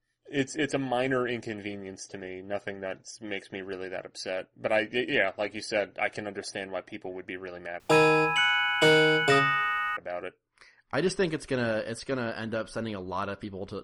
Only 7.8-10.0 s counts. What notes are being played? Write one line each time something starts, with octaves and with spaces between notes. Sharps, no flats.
D#3 G#5 B5 E6 G#6 D#7
F#6 C#7 F#7
D#3 F#6 C#7 F#7
C#3 D#6 A#6 E7